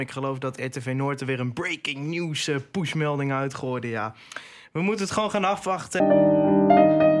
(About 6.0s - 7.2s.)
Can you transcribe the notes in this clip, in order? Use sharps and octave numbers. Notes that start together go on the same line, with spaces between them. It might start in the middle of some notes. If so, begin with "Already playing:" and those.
Already playing: D#3 G3 D4 D#5 G5 A5
D#3 D5
G3 D4
F5
D#3 D#5
D#5